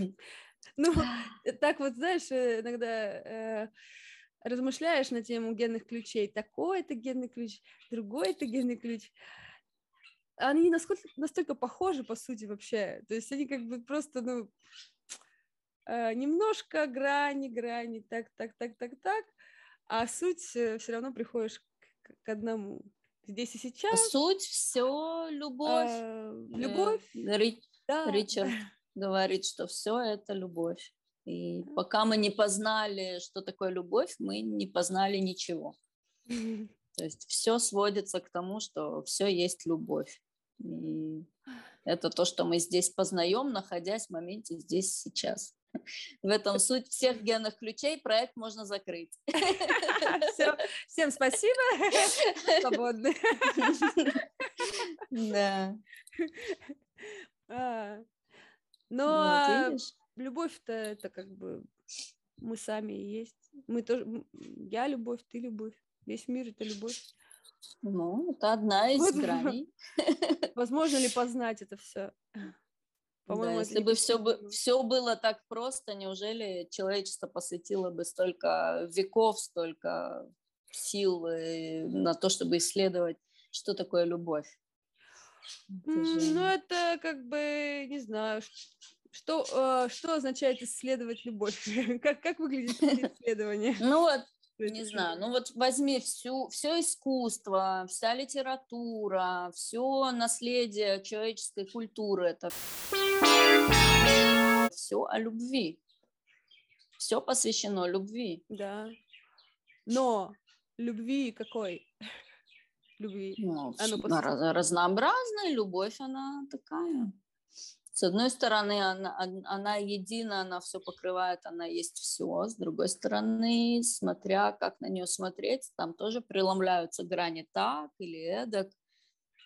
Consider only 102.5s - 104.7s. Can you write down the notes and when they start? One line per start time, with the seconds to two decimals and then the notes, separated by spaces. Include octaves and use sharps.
102.92 G4
103.22 D4 E4 G#4 B4 F5 D6
103.68 A1 B2 A4 G#5 A#5 C#7
104.03 A#3 A4 C#5